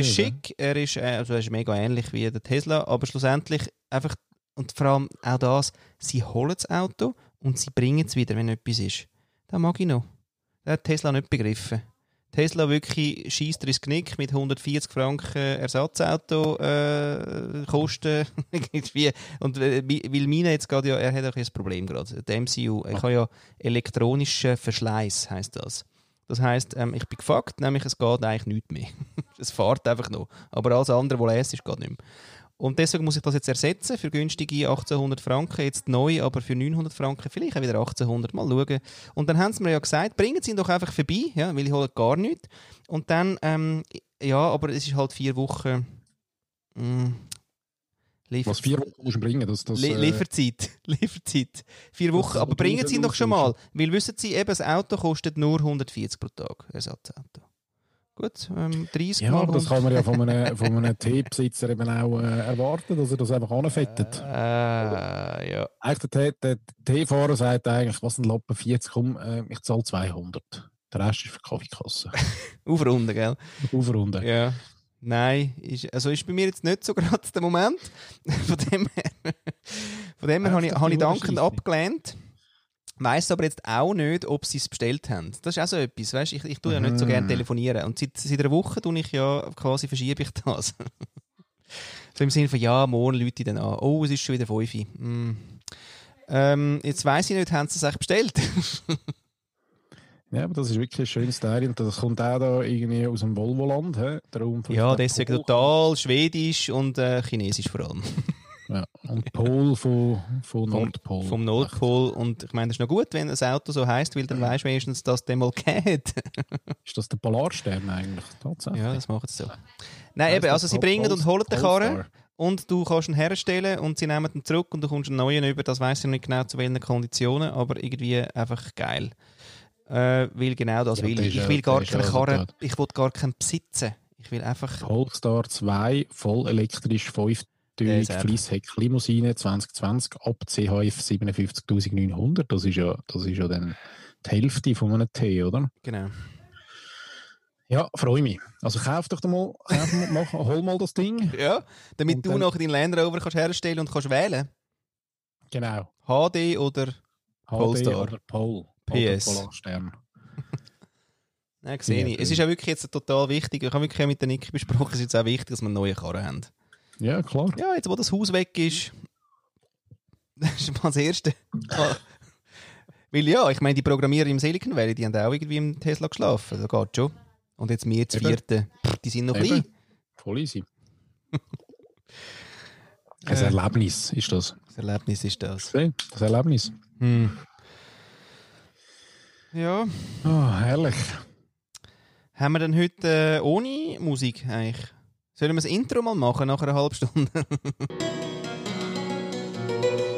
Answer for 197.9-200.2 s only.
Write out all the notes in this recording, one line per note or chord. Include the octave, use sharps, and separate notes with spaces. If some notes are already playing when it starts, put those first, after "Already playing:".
Already playing: E2 D#3 F#3
E4
D#4
A#3
D#2 D#3 F#3 G#3
A#3
C#4
C#4
B3
A#2 F#3
A#4
B4
B4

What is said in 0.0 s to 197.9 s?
ist ja. schick, er ist, äh, also er ist mega ähnlich wie der Tesla, aber schlussendlich einfach, und vor allem auch das, sie holen das Auto und sie bringen es wieder, wenn etwas ist. Das mag ich noch. Hat Tesla nicht begriffen. Tesla wirklich schießt ins Knick mit 140 Franken Ersatzauto äh, Kosten. Und äh, weil meine jetzt gerade ja, er hat auch ein Problem gerade. Der MCU, ich habe ja elektronischen Verschleiß, heißt das. Das heisst, ähm, ich bin gefuckt, nämlich es geht eigentlich nichts mehr. es fährt einfach noch. Aber alles andere, was lässt, ist geht nicht mehr. Und deswegen muss ich das jetzt ersetzen für günstige 1800 Franken, jetzt neu, aber für 900 Franken, vielleicht auch wieder 1800, mal schauen. Und dann haben sie mir ja gesagt, bringen sie ihn doch einfach vorbei, ja, weil ich hole gar nichts. Und dann, ähm, ja, aber es ist halt vier Wochen, mh, Liefer Was vier Wochen musst du bringen, das, das, äh, Lieferzeit. Lieferzeit. Vier Wochen. Aber bringen Sie ihn doch schon mal. Weil wissen Sie, eben, das Auto kostet nur 140 pro Tag. Ersatzauto. Gut, ähm, 30 Ja, aber das kann man ja von einem, von einem Teebesitzer eben auch äh, erwarten, dass er das einfach anfettet. Äh, ja. Eigentlich der, der Teefahrer sagt eigentlich, was ein Lappen 40, komm, äh, ich zahle 200. Der Rest ist für Kaffeekasse. Aufrunden, gell? Aufrunden. Ja. Nein, ist, also ist bei mir jetzt nicht so gerade der Moment. Von dem her, von dem her habe ich, habe ich die dankend abgelehnt. Weiss aber jetzt auch nicht, ob sie es bestellt haben. Das ist auch so etwas, weißt ich, ich tue ja nicht so Mhm. gerne telefonieren. Und seit, seit einer Woche tue ich ja quasi verschiebe ich das. so im Sinne von, ja, morgen Leute dann an. Oh, es ist schon wieder 5 Uhr. Mm. Ähm, jetzt weiss ich nicht, haben sie es eigentlich bestellt? Ja, aber das ist wirklich ein schönes Teil und das kommt auch da irgendwie aus dem Volvoland, he? Ja, deswegen total schwedisch und äh, chinesisch vor allem. Ja, und Pol von, von Nordpol. Vom, vom Nordpol. Und ich meine, das ist noch gut, wenn das Auto so heisst, weil dann weißt du wenigstens, dass es mal geht. ist das der Polarstern eigentlich? Tatsächlich? Ja, das machen sie so. Nein, eben, also sie bringen und holen den Karren und du kannst ihn herstellen und sie nehmen ihn zurück und du kommst einen neuen über, das weiß ich nicht genau zu welchen Konditionen, aber irgendwie einfach geil. Äh, weil genau das ja, will ich. Ich will gar keinen Karren, ich will gar keinen besitzen. Ich will einfach... Polestar 2, voll elektrisch, 5 Türig Fleissheck Limousine 2020 ab CHF 57.900. Das ist ja, das ist ja dann die Hälfte von einem T, oder? Genau. Ja, freue mich. Also kauf doch mal, kauf mach, hol mal das Ding. Ja, damit und du dann, nachher deinen Land Rover kannst herstellen und kannst wählen. Genau. HD oder HD Polestar. oder Pol. PS. Polarstern. Nein, sehe ich. Es ist ja wirklich jetzt total wichtig. Ich habe wirklich mit der Niki besprochen, es ist jetzt auch wichtig, dass wir neue Karren haben. Ja, klar. Ja, jetzt wo das Haus weg ist, das ist mal das Erste. Weil ja, ich meine, die Programmierer im Silicon Valley, die haben auch irgendwie im Tesla geschlafen. Das geht schon. Und jetzt wir zu vierten, die sind noch Eben. klein. Voll easy. Ein äh, Erlebnis ist das. Das Erlebnis ist das. Das Erlebnis. Hm. Ja. Oh, herrlich. Haben wir denn heute äh, ohne Musik eigentlich? Sollen wir das Intro mal machen nach einer halben Stunde?